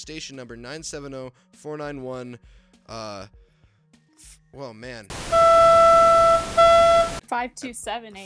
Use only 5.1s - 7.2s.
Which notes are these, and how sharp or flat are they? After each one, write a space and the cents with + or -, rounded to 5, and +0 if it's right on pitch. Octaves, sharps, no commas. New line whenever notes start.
E5 +20
E5 +35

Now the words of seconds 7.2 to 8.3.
5278.